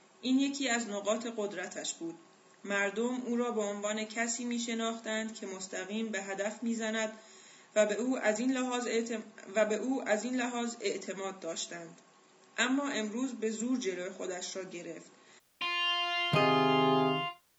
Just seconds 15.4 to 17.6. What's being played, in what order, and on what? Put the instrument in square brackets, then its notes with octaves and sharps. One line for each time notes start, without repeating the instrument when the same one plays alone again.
[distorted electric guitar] F4
[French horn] C3 [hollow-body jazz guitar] D#3 D#5 [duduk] G#4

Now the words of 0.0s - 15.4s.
این یکی از نقاط قدرتش بود. مردم او را به عنوان کسی می شناختند که مستقیم به هدف می‌زند و به او از این لحاظ و به او از این لحاظ اعتماد داشتند. اما امروز به زور جلوی خودش را گرفت.